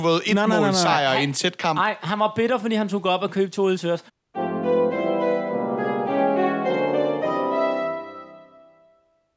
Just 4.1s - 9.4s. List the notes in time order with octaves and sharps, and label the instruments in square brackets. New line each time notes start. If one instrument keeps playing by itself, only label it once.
[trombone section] G#2 F3 A3 C4 F4 [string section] G4
[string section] B4
[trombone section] E3 G3 B3 E4 [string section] C5
[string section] B4
[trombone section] C#2 B2 G3 A#3
[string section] G#4
[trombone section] E3 G#3 C#4 [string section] G4
[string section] F#4
[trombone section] D3 F#3 A#3 C#4 F#4 [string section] C5
[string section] D5
[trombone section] G2 E3 G3 C4 E4 [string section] D#5
[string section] E5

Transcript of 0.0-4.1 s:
ved, et Nej, nej, nej, nej. sejr i en tæt kamp. Nej, han var bitter, fordi han tog op og købte to øl til os.